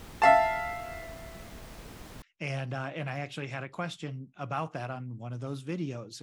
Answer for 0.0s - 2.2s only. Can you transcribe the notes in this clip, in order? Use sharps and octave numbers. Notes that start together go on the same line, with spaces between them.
E5 F5 A5